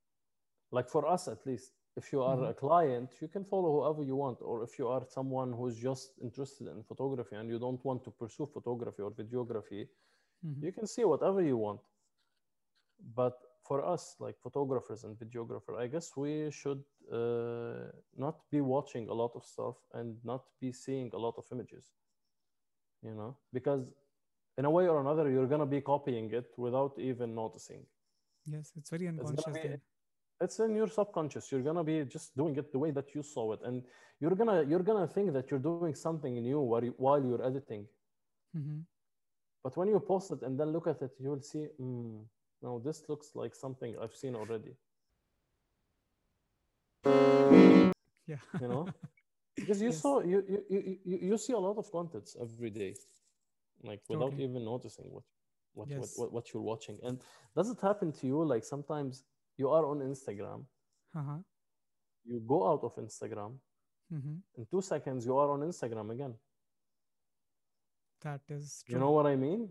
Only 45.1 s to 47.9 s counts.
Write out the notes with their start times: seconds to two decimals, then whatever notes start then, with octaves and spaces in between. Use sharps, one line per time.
47.06 C#3 C4
47.51 F#3 G3 C4 D#4 A#4